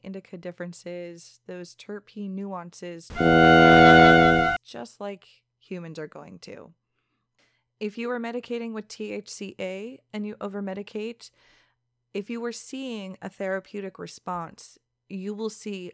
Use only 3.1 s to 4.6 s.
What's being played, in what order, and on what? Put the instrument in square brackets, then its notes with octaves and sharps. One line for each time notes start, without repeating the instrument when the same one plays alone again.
[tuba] E2 [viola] F5 F#5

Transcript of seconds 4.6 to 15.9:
just like humans are going to. If you are medicating with THCA and you over medicate, if you were seeing a therapeutic response you will see